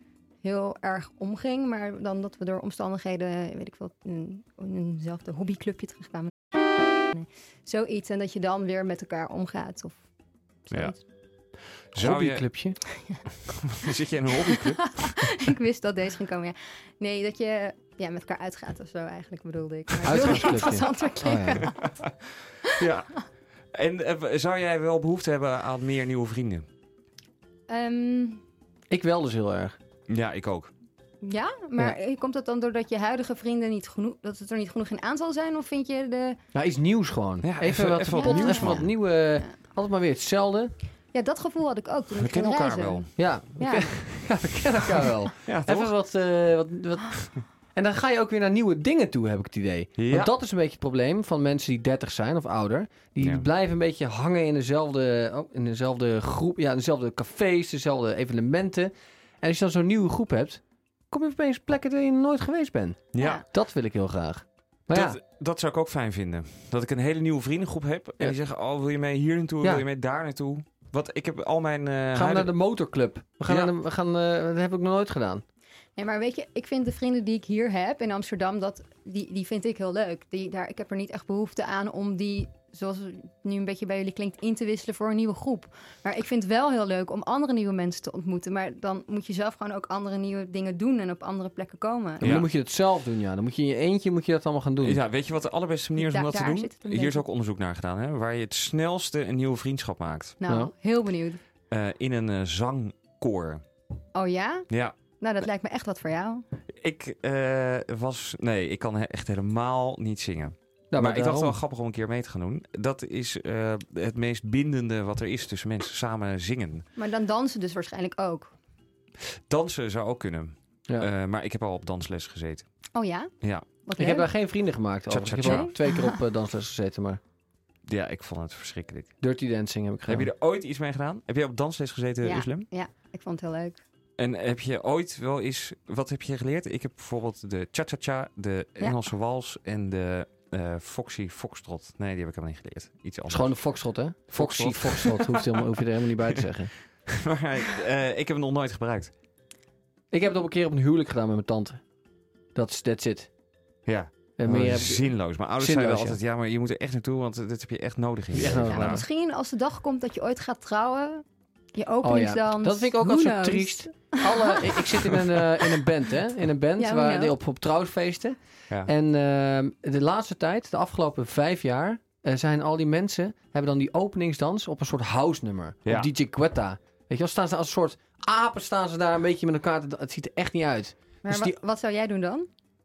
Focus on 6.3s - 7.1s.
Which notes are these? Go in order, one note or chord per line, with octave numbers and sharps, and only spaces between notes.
D#4 F#4 G4
C4 E4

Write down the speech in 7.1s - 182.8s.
Nee. Zoiets. En dat je dan weer met elkaar omgaat. Of zoiets. Zou je, Hobbyclubje. zit je in een hobbyclub? ik wist dat deze ging komen. Ja. Nee, dat je ja, met elkaar uitgaat of zo eigenlijk bedoelde ik. Maar ik wilde antwoord Oh, ja. En eh, zou jij wel behoefte hebben aan meer nieuwe vrienden? Ehm, Ik wel dus heel erg. Ja, ik ook. Ja, maar komt dat dan doordat je huidige vrienden niet genoeg, dat het er niet genoeg in aantal zijn? Of vind je de. Nou, iets nieuws gewoon. Ja, even, even- wat, even wat nieuws, even wat nieuwe... Altijd maar weer hetzelfde. Ja, dat gevoel had ik ook toen We ik ging kennen elkaar reizen. wel. Ja, we, Ja. ken- ja, we kennen elkaar wel. Ja, Even wat, eh, wat, wat... En dan ga je ook weer naar nieuwe dingen toe, heb ik het idee. Ja. Want dat is een beetje het probleem van mensen die 30 zijn of ouder. Die Ja. blijven een beetje hangen in dezelfde, oh, in dezelfde groep, ja, dezelfde cafés, dezelfde evenementen. En als je dan zo'n nieuwe groep hebt, kom je opeens op plekken waar je nooit geweest bent. Ja, Ja. Dat wil ik heel graag. Maar dat, ja, dat zou ik ook fijn vinden. Dat ik een hele nieuwe vriendengroep heb. En Ja. die zeggen, oh, wil je mee hier naartoe? Ja. Wil je mee daar naartoe? Wat, ik heb al mijn... eh, gaan we huidige- naar de motorclub. We gaan Ja. naar de, we gaan, eh, dat heb ik nog nooit gedaan. Nee, maar weet je, ik vind de vrienden die ik hier heb in Amsterdam, dat, die, die vind ik heel leuk. Die, daar, ik heb er niet echt behoefte aan om die, zoals het nu een beetje bij jullie klinkt, in te wisselen voor een nieuwe groep. Maar ik vind het wel heel leuk om andere nieuwe mensen te ontmoeten. Maar dan moet je zelf gewoon ook andere nieuwe dingen doen en op andere plekken komen. Ja. Dan moet je het zelf doen, ja. Dan moet je in je eentje moet je dat allemaal gaan doen. Ja, weet je wat de allerbeste manier is om Da- dat te doen? Hier is ook onderzoek naar gedaan, hè? Waar je het snelste een nieuwe vriendschap maakt. Nou, Ja. heel benieuwd. Eh, in een eh, zangkoor. Oh ja? Ja, Nou, dat lijkt me echt wat voor jou. ik eh, was... Nee, ik kan he- echt helemaal niet zingen. Ja, maar ik dacht wel grappig om een keer mee te gaan doen. Dat is eh, het meest bindende wat er is tussen mensen. Samen zingen. Maar dan dansen dus waarschijnlijk ook. Dansen zou ook kunnen. Ja. Eh, maar ik heb al op dansles gezeten. Oh ja? Ja, Wat Ik heb daar geen vrienden gemaakt. overigens. Ik heb twee keer op dansles gezeten, maar ja ik vond het verschrikkelijk. Dirty Dancing heb ik gedaan. Heb je er ooit iets mee gedaan? Heb je op dansles gezeten, Ja. Uslem? Ja, ik vond het heel leuk. En heb je ooit wel eens... Wat heb je geleerd? Ik heb bijvoorbeeld de cha-cha-cha, de Engelse wals en de eh, Foxy Foxtrot. Nee, die heb ik helemaal niet geleerd. Iets is anders. gewoon een foxtrot, hè? Foxy Foxtrot. foxtrot. Hoeft helemaal, hoef je er helemaal niet bij te zeggen. maar eh, ik heb hem nog nooit gebruikt. Ik heb het op een keer op een huwelijk gedaan met mijn tante. Dat is that's it. Ja, En maar meer heb ik... zinloos. Mijn ouders Zinloos, zeiden altijd... Ja, maar je moet er echt naartoe, want dit heb je echt nodig in Ja, maar Ja. misschien als de dag komt dat je ooit gaat trouwen, je Oh ja, openingsdans. dat vind ik ook altijd zo triest. Alle, ik, ik zit in een, eh, in een band, hè? In een band Ja, waar ja. die op, op trouwfeesten. Ja. En ehm, de laatste tijd, de afgelopen vijf jaar, eh, zijn al die mensen, hebben dan die openingsdans op een soort house nummer. Ja. Op DJ Quetta. Weet je wel, staan ze als een soort apen staan ze daar een beetje met elkaar. te- Het ziet er echt niet uit. Maar Dus wa- die- wat zou jij doen dan?